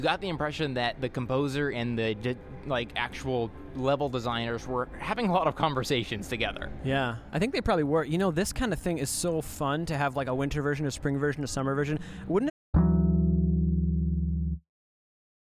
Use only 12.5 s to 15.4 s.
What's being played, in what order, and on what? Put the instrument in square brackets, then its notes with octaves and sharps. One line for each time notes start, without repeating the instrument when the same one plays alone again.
[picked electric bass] D2 E3 F#3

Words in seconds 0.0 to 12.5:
got the impression that the composer and the like actual level designers were having a lot of conversations together. Yeah, I think they probably were. You know, this kind of thing is so fun to have like a winter version, a spring version, a summer version. Wouldn't